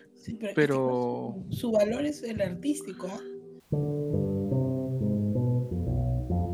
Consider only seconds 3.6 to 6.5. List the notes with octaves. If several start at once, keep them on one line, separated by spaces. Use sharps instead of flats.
D3
G2
C3
G#2
B2
F2
B1
F2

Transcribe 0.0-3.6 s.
pero, Su, valor es el artístico.